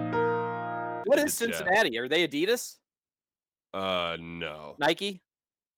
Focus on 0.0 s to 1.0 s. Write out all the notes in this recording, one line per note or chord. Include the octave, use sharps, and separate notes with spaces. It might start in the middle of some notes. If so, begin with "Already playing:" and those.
Already playing: A#2 F3 D#4
A#4